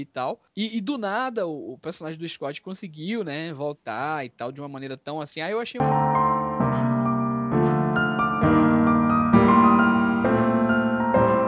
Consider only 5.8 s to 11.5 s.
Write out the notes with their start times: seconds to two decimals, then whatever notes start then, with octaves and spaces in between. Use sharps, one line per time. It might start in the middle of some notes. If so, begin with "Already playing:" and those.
Already playing: D3 A3 C4 G5
5.92 A#5
6.15 C6
6.60 C3 G3 A#3
7.05 D6
7.51 D3 F3 A3
7.96 F6
8.19 D6
8.41 G2 D#3 A#3
8.87 D6
9.10 D#6
9.33 A2 G3 A#3 D6
9.48 C6
9.64 D#6
9.79 F6
10.23 A#2 A3 C4
10.69 F6
11.00 A#5
11.14 A2 G3 C4 C5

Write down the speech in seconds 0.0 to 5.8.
tal. E, e do nada o, o personagem do Scott conseguiu, né? Voltar e tal de uma maneira tão assim. Aí eu achei